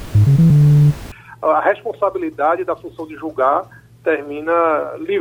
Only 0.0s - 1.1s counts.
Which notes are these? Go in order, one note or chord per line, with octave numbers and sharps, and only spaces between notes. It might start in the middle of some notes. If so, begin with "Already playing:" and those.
G#2
C#3
E3
D3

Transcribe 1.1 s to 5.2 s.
a responsabilidade da função de julgar termina